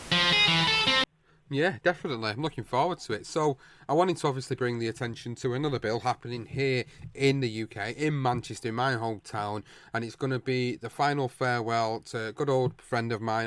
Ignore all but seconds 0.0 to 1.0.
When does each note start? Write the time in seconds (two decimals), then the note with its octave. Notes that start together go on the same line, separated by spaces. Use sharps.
0.12 F3
0.33 G#4
0.48 E3
0.68 A4
0.87 C4